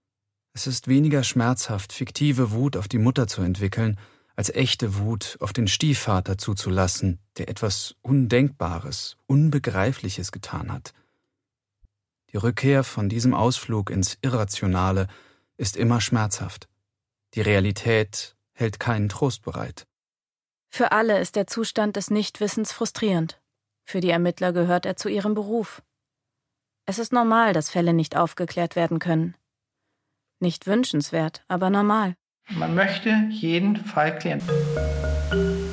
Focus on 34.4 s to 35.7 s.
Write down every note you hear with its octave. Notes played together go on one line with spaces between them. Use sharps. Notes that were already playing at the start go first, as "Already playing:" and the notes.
Already playing: F3
D3 A#4
D2
D2
F3 G4